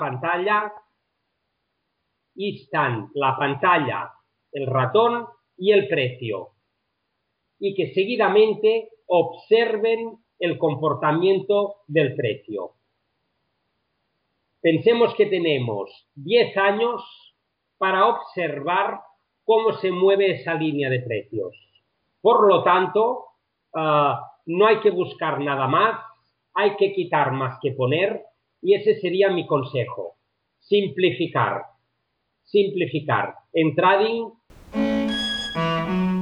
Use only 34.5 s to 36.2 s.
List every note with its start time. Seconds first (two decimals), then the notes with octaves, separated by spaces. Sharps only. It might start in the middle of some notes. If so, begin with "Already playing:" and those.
34.73 A3 C#4
35.09 G#6
35.54 E3
35.88 F#3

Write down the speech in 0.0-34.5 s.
pantalla y están la pantalla, el ratón y el precio. Y que seguidamente observen el comportamiento del precio. Pensemos que tenemos 10 años para observar cómo se mueve esa línea de precios. Por lo tanto, ah, no hay que buscar nada más, hay que quitar más que poner y ese sería mi consejo. Simplificar. Simplificar. En trading,